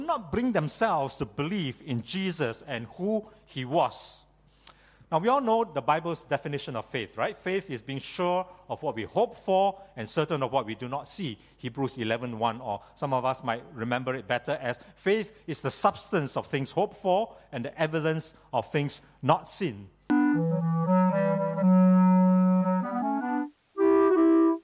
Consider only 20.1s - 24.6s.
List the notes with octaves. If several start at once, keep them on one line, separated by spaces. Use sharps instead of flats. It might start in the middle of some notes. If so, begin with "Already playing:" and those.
Already playing: B3 D4
E3
F#3
E3
F#3
E3 G3
E3 G3
G3
F#3
F#3
G3 B3
B3
A3 C#4
B3 D4
E4 G4
F#4
E4 G4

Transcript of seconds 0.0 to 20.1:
not bring themselves to believe in Jesus and who he was. Now, we all know the Bible's definition of faith, right? Faith is being sure of what we hope for and certain of what we do not see. Hebrews 11 1, or some of us might remember it better as faith is the substance of things hoped for and the evidence of things not seen.